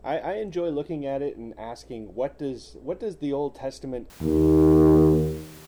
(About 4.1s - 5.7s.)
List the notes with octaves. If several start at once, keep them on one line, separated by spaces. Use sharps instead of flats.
D#2